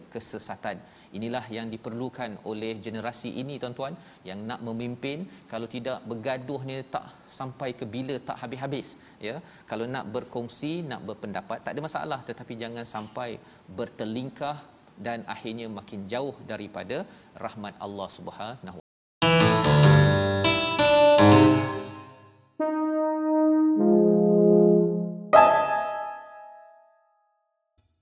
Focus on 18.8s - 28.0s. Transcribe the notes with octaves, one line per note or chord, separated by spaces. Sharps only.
E3
A2
D2
G2
E4
D4
G#2
C3
D#4
F3 G#3
D#5 E5 G#5 A5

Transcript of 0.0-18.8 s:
kesesatan. Inilah yang diperlukan oleh generasi ini tuan-tuan yang nak memimpin. Kalau tidak bergaduh ni tak sampai ke bila tak habis-habis. Ya kalau nak berkongsi nak berpendapat tak ada masalah. Tetapi jangan sampai bertelingkah dan akhirnya makin jauh daripada rahmat Allah Subhanahu